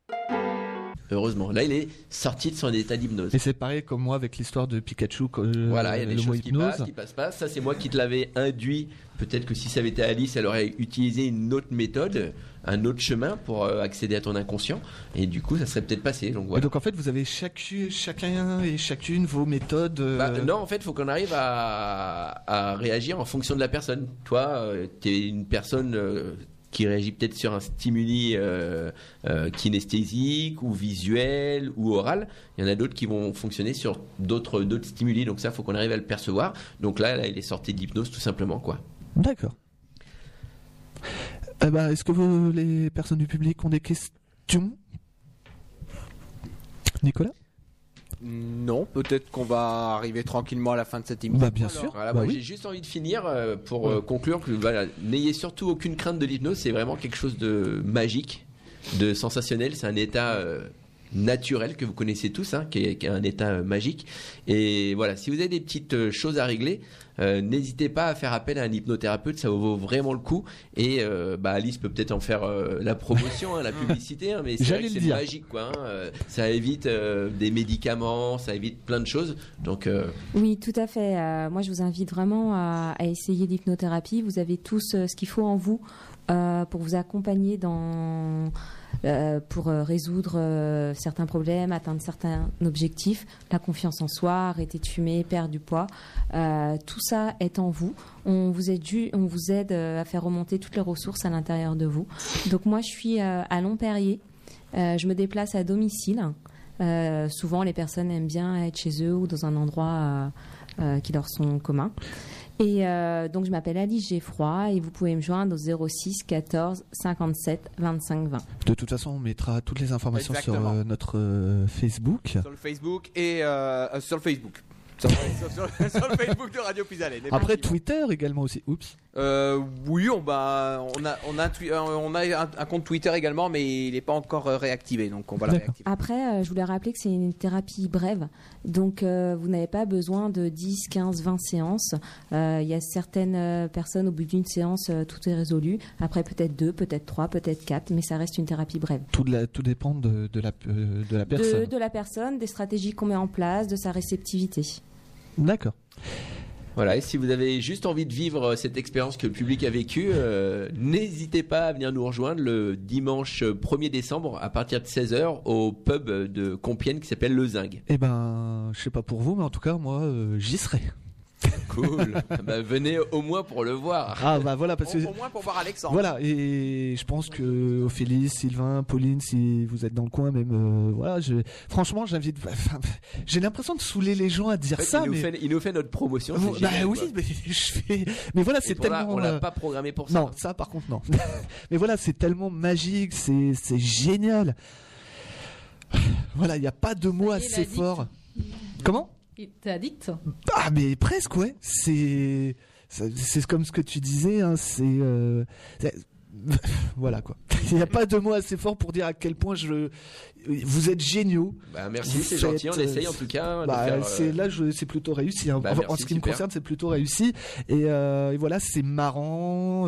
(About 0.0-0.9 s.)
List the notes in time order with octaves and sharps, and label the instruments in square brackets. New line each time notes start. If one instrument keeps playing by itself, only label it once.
[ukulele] A#4 F5
[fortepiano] G3 A#3 B3 [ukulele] G4 A4
[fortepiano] F#4